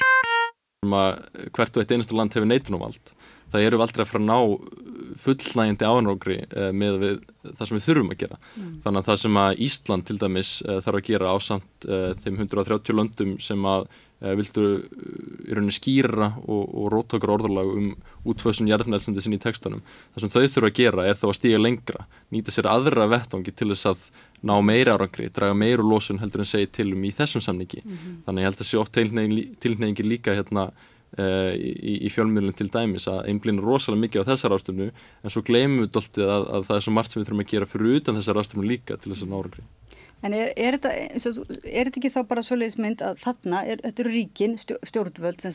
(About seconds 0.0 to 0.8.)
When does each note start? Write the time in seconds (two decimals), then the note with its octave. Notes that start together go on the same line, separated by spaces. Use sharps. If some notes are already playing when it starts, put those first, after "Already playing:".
0.01 C5
0.24 A#4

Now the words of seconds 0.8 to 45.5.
sem að hvert og eitt einasta land hefur neitunumvald það eru við aldrei að fara að ná fullnægindi áhenrókri uh, með við, það sem við þurfum að gera mm. þannig að það sem að Ísland til dæmis þarf að gera ásamt þeim 130 löndum sem að Eh, vildu eh, í rauninni skýra og, og róttakar orðalag um útföðsum jarðnælsandi sinni í textanum. Það sem þau þurfa að gera er þá að stíga lengra, nýta sér aðra vettangi til þess að ná meira árangri, draga meira lósun heldur en segi til um í þessum samningi. Mm -hmm. Þannig ég held að sé oft tilnefingin líka hérna uh, í, í fjölmjölun til dæmis að einblýna rosalega mikið á þessar ástöfnu en svo gleymum við doltið að, að það er svo margt sem við þurfum að gera fyrir utan þessar ástöfnu líka til þess að ná árangri. En er, er, þetta, er þetta ekki þá bara svo leiðismynd að þarna, er, þetta eru ríkin, stjórnvöld sem